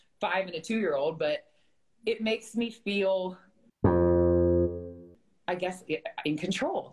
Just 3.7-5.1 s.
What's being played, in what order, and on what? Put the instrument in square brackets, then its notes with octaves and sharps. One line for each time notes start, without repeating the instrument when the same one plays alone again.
[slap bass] F2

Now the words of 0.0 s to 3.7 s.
five and a two year old, but it makes me feel,